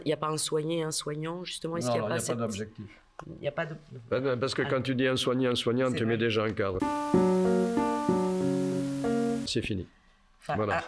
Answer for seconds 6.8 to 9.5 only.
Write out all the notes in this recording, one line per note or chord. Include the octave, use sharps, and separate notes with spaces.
D4
F#3
A#3
D4
F#3
C#3
C#3
A#3